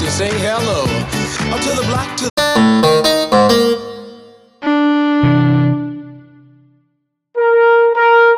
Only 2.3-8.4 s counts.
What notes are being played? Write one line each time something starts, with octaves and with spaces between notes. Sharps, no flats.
D4
A2
D#3
D#4
G#2
A#3
D4
C3 E3
A#4
A#4